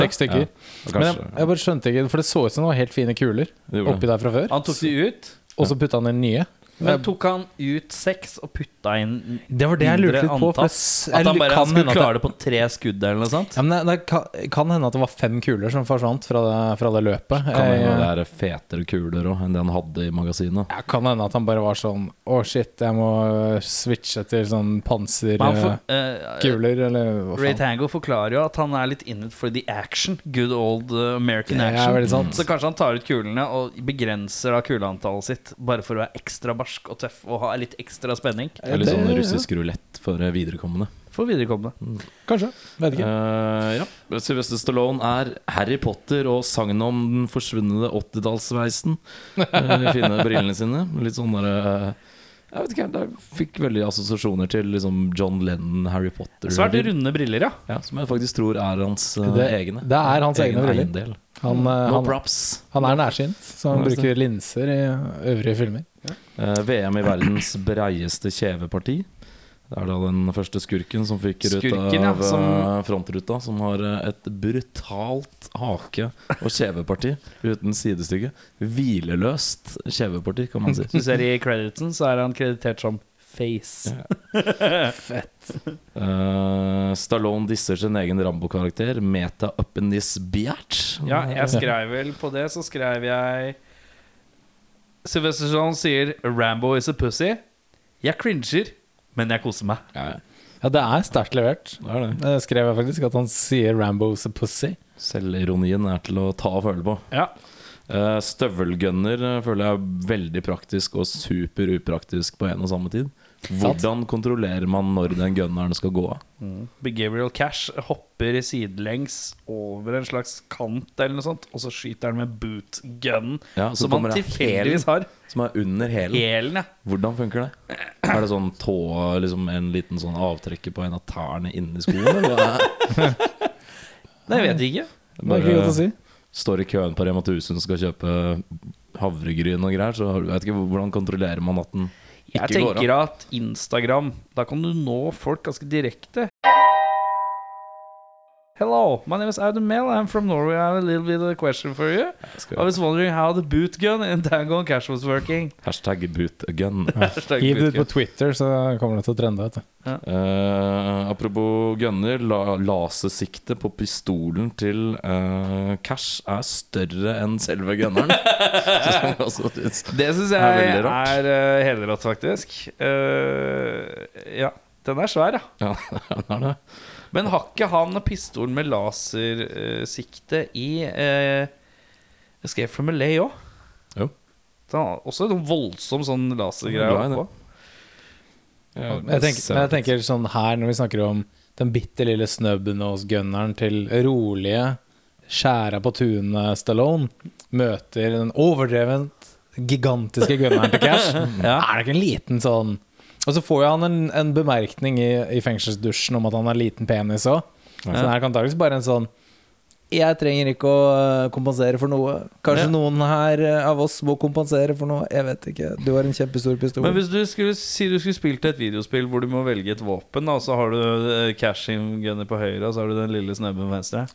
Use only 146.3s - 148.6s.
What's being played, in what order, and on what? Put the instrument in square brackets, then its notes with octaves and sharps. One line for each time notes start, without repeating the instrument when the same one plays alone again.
[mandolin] D#5 G5 A#5 B5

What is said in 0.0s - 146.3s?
seks stykker. Ja, Men jeg, jeg bare skjønte ikke, for det så ut som det var helt fine kuler oppi der fra før. Han tok de ut, Og så putta han inn nye. Men tok han ut seks og putta inn Det var det jeg lurte litt på. For antall? At han bare kan skulle hende at klare det på tre skudd eller noe sånt? Ja, men det, det kan, kan hende at det var fem kuler som forsvant fra det, fra det løpet. Kan hende det er fetere kuler også enn det han hadde i magasinet. Ja, kan hende at han bare var sånn Å, shit, jeg må switche til sånn panserkuler, Men han for, eh, eller hva Ray faen. Tango forklarer jo at han er litt in it for the action. Good old uh, American Det er action. veldig sant. Så kanskje han tar ut kulene og begrenser da kuleantallet sitt, bare for å være ekstra barsk og tøff og ha litt ekstra spenning. Det er litt sånn russisk rulett for eh, viderekommende. For viderekommende. Kanskje. Vet ikke. Uh, ja. Sylvester Stallone er Harry Potter og sagnet om den forsvunne 80-tallsveisen. Uh, de fine brillene sine. Litt sånn derre Jeg vet ikke, jeg fikk veldig assosiasjoner til liksom John Lennon, Harry Potter. Svært runde briller, ja. Ja, som jeg faktisk tror er hans uh, Det- egne. det er hans Egen egne briller. eiendel. Han, eh, No han, props. han er nærsynt, så han bruker linser i øvrige filmer. Eh, VM i verdens breieste kjeveparti. Det er da den første skurken som fyker ut av ja, av som- eh, frontruta, som har eh, et brutalt hake- og kjeveparti uten sidestykke. Hvileløst kjeveparti, kan man si. Du ser I creditsen så er han kreditert som Face. Eh, Stallone disser sin egen Rambo-karakter, Meta up in this biatch. Ja, jeg skrev vel på det, så skrev jeg Sylvester Stallone sier 'Rambo is a pussy'. Jeg cringer, men jeg koser meg. Ja, Ja, det er sterkt levert. det er det. Det skrev jeg faktisk, at han sier 'Rambo is a pussy'. Selvironien er til å ta og føle på. Ja, Eh, Støvelgunner eh, føler jeg er veldig praktisk og super upraktisk på en og samme tid. Hvordan kontrollerer man når den gunneren skal gå av? Gabriel Cash hopper sidelengs over en slags kant eller noe sånt, og så skyter han med bootgunnen, Ja, som han tilfeldigvis har. Som er under hælen. Hælen, ja. Hvordan funker det? Er det sånn tå liksom en liten sånn avtrekker på en av tærne inni skoen? Eller? Det vet jeg ikke. Det er ikke godt å si. Står i køen på Rema 1000 og skal kjøpe havregryn og greier, så jeg vet ikke hvordan kontrollerer man at den Jeg tenker at Instagram Da kan du nå folk ganske direkte.